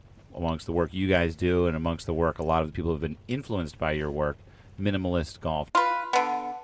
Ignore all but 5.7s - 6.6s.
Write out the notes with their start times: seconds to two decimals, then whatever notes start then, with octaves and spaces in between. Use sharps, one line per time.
5.75 F4 B4
6.13 D3 B3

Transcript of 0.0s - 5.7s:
amongst the work you guys do and amongst the work a lot of the people have been influenced by your work minimalist golf